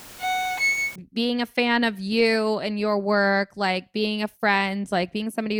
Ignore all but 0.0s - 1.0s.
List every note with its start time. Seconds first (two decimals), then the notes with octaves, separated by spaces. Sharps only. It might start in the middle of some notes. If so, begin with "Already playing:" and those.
0.21 F#5
0.60 C#7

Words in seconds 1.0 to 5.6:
being a fan of you and your work, like being a friend, like being somebody